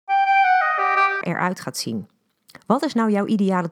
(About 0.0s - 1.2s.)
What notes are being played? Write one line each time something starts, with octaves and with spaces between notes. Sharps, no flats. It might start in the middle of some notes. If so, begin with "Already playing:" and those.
G5
G5
F#5
D#5
G4
G4